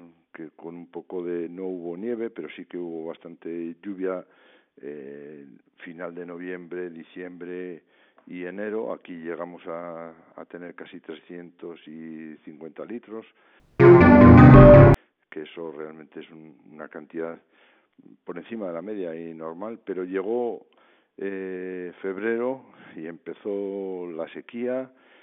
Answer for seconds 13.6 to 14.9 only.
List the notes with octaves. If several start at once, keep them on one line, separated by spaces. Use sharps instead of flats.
C3 F3 F#4 G#4
G1 F2 D4
E2 A#2 F#4
C3 D#3 C#4 D#6
F1 G4 D5
F2 G#2 C#3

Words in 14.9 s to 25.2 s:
que eso realmente es una cantidad por encima de la media y normal, pero llegó eh, febrero y empezó la sequía,